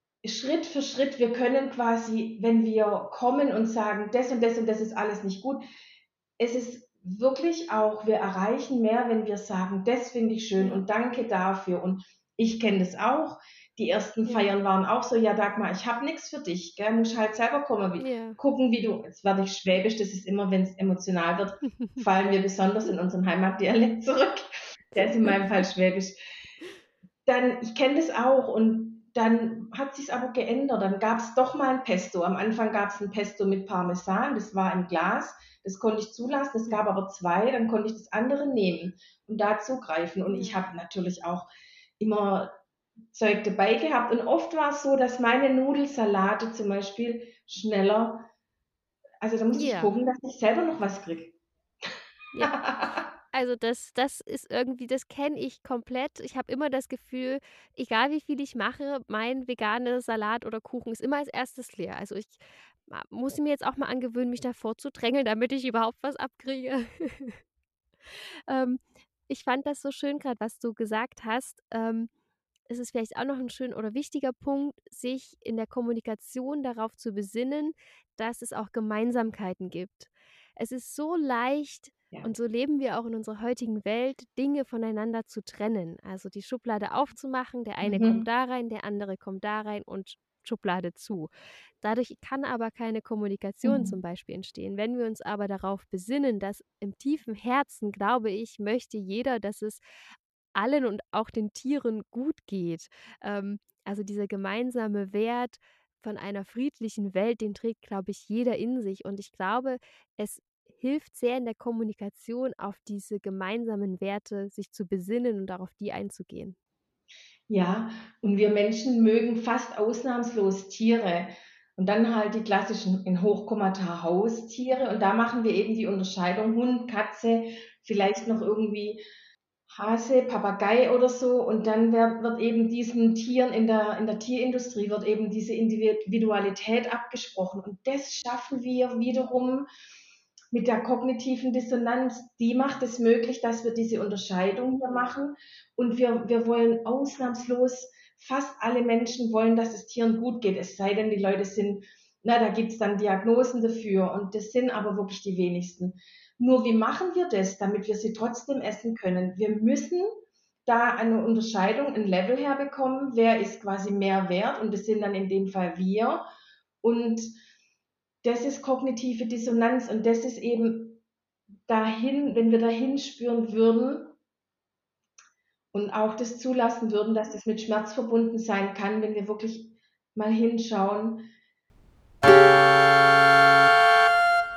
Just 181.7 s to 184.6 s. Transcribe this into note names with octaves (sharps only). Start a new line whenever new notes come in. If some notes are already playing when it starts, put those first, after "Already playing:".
C#3 G4 A4 F5 G5 C#6